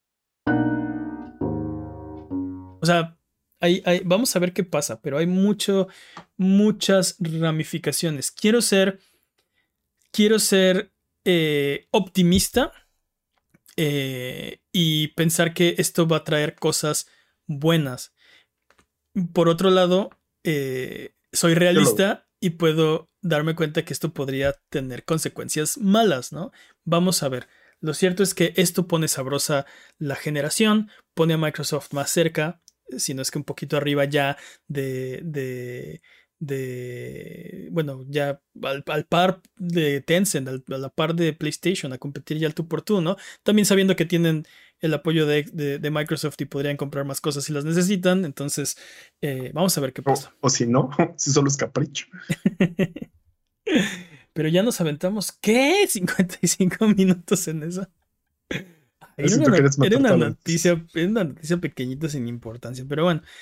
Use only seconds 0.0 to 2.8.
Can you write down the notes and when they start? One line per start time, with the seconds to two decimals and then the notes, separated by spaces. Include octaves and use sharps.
0.46 B1 A#3 D4 D#4 F#5 F#6
1.41 D#2 G#2
2.30 F#2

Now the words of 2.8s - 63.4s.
O sea, hay, vamos a ver qué pasa, pero hay mucho, muchas ramificaciones. Quiero ser... Quiero ser eh, optimista eh, y pensar que esto va a traer cosas buenas. Por otro lado, eh, soy realista y puedo darme cuenta que esto podría tener consecuencias malas, ¿no? Vamos a ver. Lo cierto es que esto pone sabrosa la generación, pone a Microsoft más cerca, si no es que un poquito arriba ya de, de, de bueno, ya al, par de Tencent, a la par de PlayStation, a competir ya al tú por tú, ¿no? También sabiendo que tienen el apoyo de, Microsoft y podrían comprar más cosas si las necesitan, entonces eh, vamos a ver qué pasa. O, si no, si solo es capricho. Pero ya nos aventamos, ¿qué? 55 minutos en eso. Era una, noticia, una noticia pequeñita sin importancia, pero bueno,